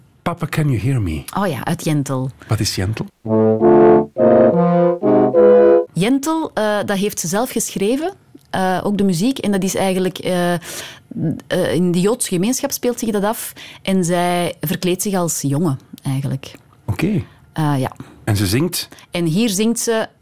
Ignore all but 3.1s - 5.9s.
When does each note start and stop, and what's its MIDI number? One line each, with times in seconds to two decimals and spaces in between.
3.27 3.52 45
3.61 3.98 41
3.61 3.98 50
3.61 3.98 57
3.61 3.98 65
4.18 4.48 45
4.18 4.48 48
4.18 4.48 58
4.18 4.48 65
4.18 4.48 72
4.18 4.48 75
4.53 4.91 53
4.53 4.91 71
5.03 5.26 48
5.03 5.26 56
5.03 5.26 63
5.03 5.26 66
5.35 5.78 56
5.35 5.78 65
5.35 5.78 71